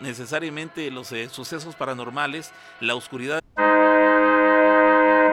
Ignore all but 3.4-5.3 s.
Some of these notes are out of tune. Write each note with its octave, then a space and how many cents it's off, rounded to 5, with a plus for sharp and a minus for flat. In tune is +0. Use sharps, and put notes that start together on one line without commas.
G#3 +0 D#4 +5 C5 -30